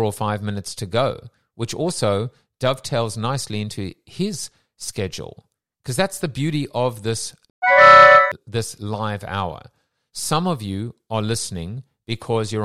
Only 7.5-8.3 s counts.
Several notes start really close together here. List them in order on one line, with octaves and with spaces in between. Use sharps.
F#5 B5 C#5 D5 E6